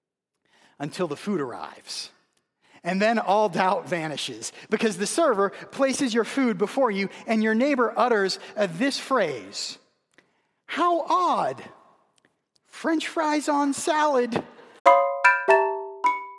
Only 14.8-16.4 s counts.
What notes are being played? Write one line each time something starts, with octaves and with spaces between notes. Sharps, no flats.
C#5 F5 B5 C6 D#6 C7
B5 F6 G6 A6 D7 E7
G4 E5 A5 A#5 A6 E7
B5 C#7